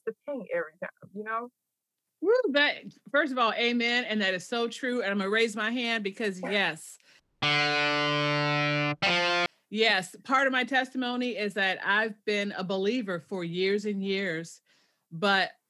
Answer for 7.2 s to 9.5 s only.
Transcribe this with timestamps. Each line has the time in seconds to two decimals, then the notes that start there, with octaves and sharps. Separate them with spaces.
7.43 D3
9.03 G3
9.07 F3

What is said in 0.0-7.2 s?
to paint every time, you know? Woo, that first of all, amen. And that is so true. And I'm gonna raise my hand because yes,